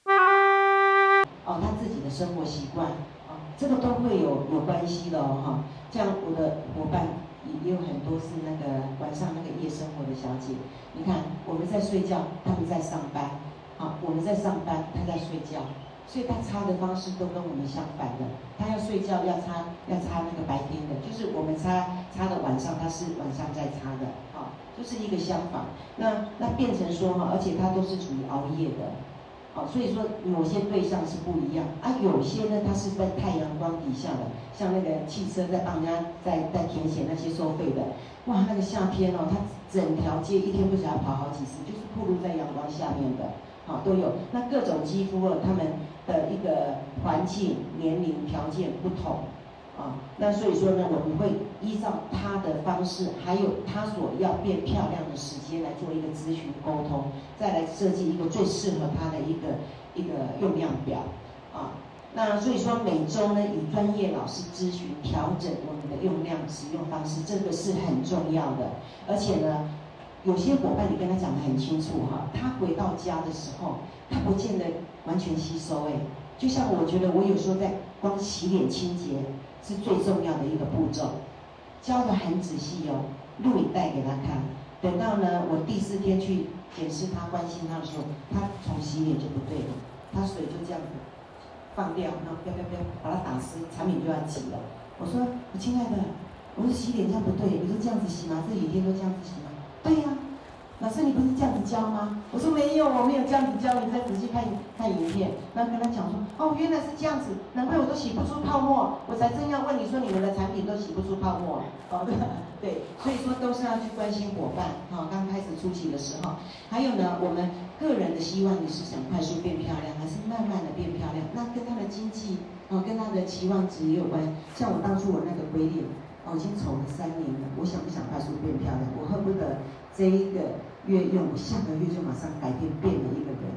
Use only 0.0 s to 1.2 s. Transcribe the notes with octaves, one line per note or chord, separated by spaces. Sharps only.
G4
F#4
G4